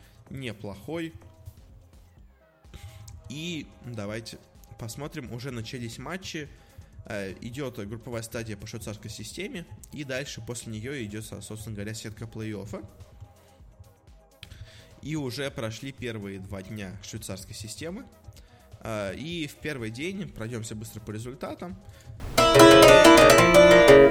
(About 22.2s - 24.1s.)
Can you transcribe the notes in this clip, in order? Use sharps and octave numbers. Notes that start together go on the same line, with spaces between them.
A#3 E4
C#3 E4
F3
D#4
D4
A#3 E4
C#3 D#4
E4
F3
D4
A#3
C#3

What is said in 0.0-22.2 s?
неплохой. И давайте посмотрим, уже начались матчи, идет групповая стадия по швейцарской системе, и дальше после нее идет, собственно говоря, сетка плей-оффа. И уже прошли первые два дня швейцарской системы. А, и в первый день, пройдемся быстро по результатам,